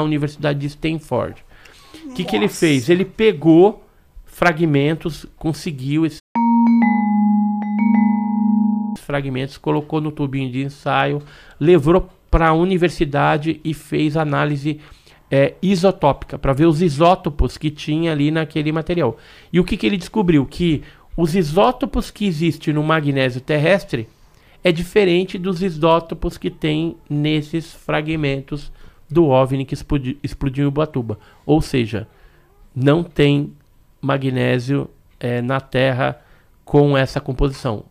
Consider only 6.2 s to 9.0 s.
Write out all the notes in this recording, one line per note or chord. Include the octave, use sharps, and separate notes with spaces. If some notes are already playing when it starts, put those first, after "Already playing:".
A#3
A#3
G#3
G#3
A#3
G#3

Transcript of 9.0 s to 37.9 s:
fragmentos, colocou no tubinho de ensaio, levou para a universidade e fez análise é, isotópica para ver os isótopos que tinha ali naquele material. E o que, que ele descobriu? Que os isótopos que existem no magnésio terrestre é diferente dos isótopos que tem nesses fragmentos do OVNI que explodi- explodiu em Ubatuba. Ou seja, não tem magnésio eh, na Terra com essa composição.